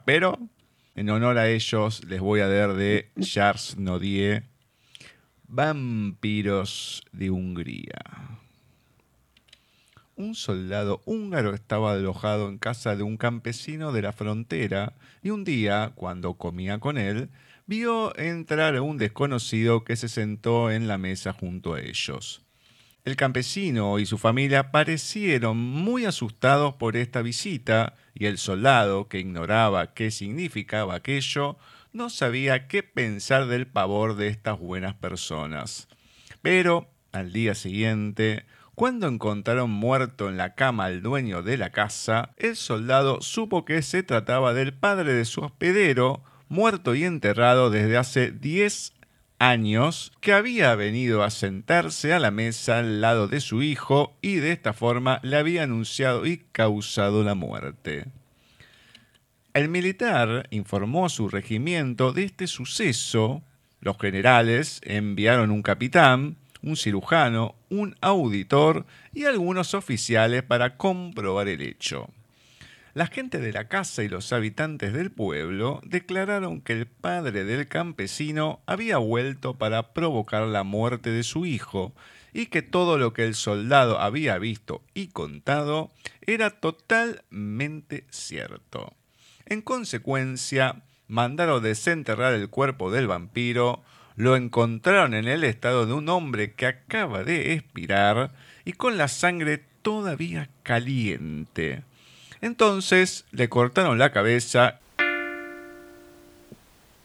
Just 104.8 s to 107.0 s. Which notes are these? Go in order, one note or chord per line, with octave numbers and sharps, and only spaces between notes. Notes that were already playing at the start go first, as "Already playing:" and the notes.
D4 F4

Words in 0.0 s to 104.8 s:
Pero en honor a ellos les voy a dar de Charles Nodier Vampiros de Hungría. Un soldado húngaro estaba alojado en casa de un campesino de la frontera y un día, cuando comía con él, vio entrar a un desconocido que se sentó en la mesa junto a ellos. El campesino y su familia parecieron muy asustados por esta visita y el soldado, que ignoraba qué significaba aquello, no sabía qué pensar del pavor de estas buenas personas. Pero al día siguiente, cuando encontraron muerto en la cama al dueño de la casa, el soldado supo que se trataba del padre de su hospedero, muerto y enterrado desde hace 10 años, que había venido a sentarse a la mesa al lado de su hijo y de esta forma le había anunciado y causado la muerte. El militar informó a su regimiento de este suceso. Los generales enviaron un capitán, un cirujano, un auditor y algunos oficiales para comprobar el hecho. La gente de la casa y los habitantes del pueblo declararon que el padre del campesino había vuelto para provocar la muerte de su hijo y que todo lo que el soldado había visto y contado era totalmente cierto. En consecuencia, mandaron desenterrar el cuerpo del vampiro, lo encontraron en el estado de un hombre que acaba de expirar y con la sangre todavía caliente. Entonces le cortaron la cabeza